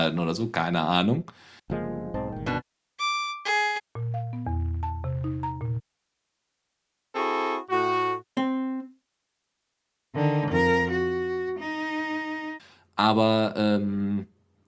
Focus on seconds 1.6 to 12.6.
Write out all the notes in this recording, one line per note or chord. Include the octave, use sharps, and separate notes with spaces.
G1 C#3 F3 G#3 A#3
B1 G#2 C4 C5 D#5 A5
G1 A#2 D#3 G#3 G5
B2 D4 B4
D6
G#4
A#2
F5
B3
E2
A5
C3
D#4
A#5
A#2
C4 E4 F#4 G#4 A4
A2 F#4
C4
D3 D#3
F2 A#4
F#4
D#4